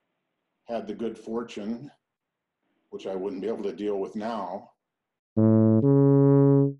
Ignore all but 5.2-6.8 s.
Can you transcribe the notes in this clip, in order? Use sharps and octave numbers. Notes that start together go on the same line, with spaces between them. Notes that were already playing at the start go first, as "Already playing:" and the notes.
A2
C#3